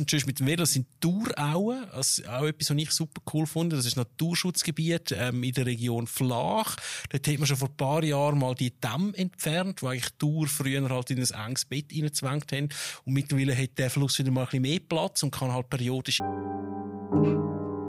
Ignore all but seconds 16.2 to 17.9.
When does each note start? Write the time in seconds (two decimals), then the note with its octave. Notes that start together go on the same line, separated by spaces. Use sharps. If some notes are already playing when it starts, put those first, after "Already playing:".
Already playing: G2 G#3 G5
17.12 G2 D#3 G#3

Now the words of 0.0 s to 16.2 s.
Und sonst mit dem Velo sind Tourauen. Ist auch etwas, was ich super cool fand. Das ist Naturschutzgebiet ähm, in der Region Flach. Dort hat man schon vor ein paar Jahren mal die Dämme entfernt, wo eigentlich Tour früher halt in ein enges Bett reingezwängt haben. Und mittlerweile hat der Fluss wieder mal ein bisschen mehr Platz und kann halt periodisch